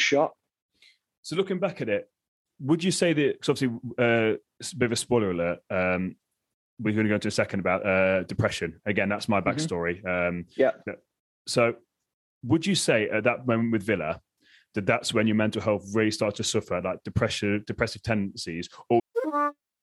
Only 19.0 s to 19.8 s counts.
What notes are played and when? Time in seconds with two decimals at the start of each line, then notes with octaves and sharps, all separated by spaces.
19.14 A#4
19.20 C5
19.25 D#4
19.31 D4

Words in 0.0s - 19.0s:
shot. So looking back at it, would you say that? Because obviously, uh, a bit of a spoiler alert. Um, we're going to go into a second about uh, depression. Again, that's my Mm-hmm. backstory. Um, Yeah. So, would you say at that moment with Villa that that's when your mental health really started to suffer, like depression, depressive tendencies, or